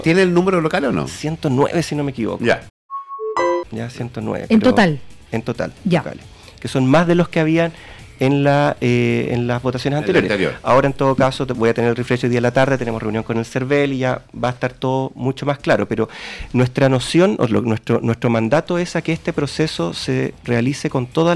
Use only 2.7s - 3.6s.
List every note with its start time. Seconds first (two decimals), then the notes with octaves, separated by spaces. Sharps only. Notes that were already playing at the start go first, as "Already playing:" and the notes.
2.91 C#6
3.19 A4
3.37 F4 C5 B5